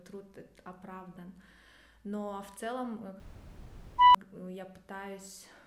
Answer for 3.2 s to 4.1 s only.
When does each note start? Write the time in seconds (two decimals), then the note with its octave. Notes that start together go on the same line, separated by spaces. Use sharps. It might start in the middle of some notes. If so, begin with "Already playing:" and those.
3.99 B5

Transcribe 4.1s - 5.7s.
э, я пытаюсь,